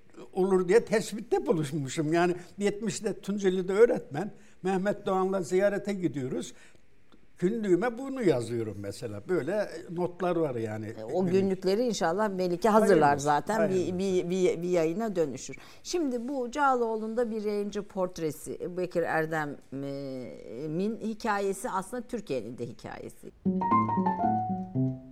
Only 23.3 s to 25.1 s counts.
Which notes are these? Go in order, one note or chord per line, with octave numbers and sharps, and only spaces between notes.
F#3
A#5
A2 C6
A#5
F#3
A5
F5
A2 F#5
F#3
C3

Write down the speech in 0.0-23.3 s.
olur diye tespitte buluşmuşum. Yani 70'te Tunceli'de öğretmen Mehmet Doğan'la ziyarete gidiyoruz. Günlüğüme bunu yazıyorum mesela. Böyle notlar var yani. E, o günlükleri inşallah Melike hazırlar hayırlısı, zaten hayırlısı. Bir, bir, bir, bir yayına dönüşür. Şimdi bu Cağaloğlu'nda bir yayıncı portresi Bekir Erdem'in hikayesi aslında Türkiye'nin de hikayesi.